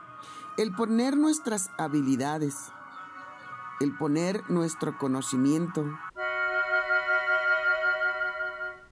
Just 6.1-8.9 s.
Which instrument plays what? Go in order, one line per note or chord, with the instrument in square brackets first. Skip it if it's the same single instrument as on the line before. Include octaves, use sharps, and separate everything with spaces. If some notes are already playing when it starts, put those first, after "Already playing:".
[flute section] F#4 D#5 B5 F6